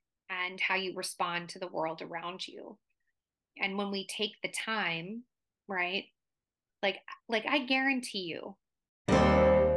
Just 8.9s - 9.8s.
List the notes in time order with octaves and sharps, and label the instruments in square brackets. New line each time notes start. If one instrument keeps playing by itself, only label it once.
[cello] D#2 [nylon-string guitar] G3 C4 [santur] C5 F5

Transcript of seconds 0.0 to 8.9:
and how you respond to the world around you. And when we take the time, right? Like like I guarantee you,